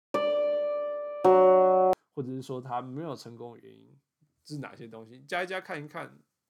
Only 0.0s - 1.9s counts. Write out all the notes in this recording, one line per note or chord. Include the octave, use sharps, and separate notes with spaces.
D5
F#3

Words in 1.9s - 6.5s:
或者是说他没有成功的原因是哪些东西？加一加看一看